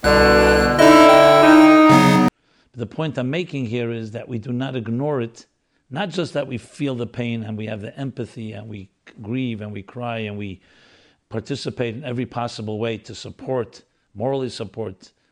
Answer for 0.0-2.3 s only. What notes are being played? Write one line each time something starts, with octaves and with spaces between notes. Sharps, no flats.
C2 B2 D3 F#6
D3 D#4 E4 D#5
G5
D#4
C#3 F#3 B3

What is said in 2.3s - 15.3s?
But the point I'm making here is that we do not ignore it, not just that we feel the pain and we have the empathy and we grieve and we cry and we participate in every possible way to support, morally support,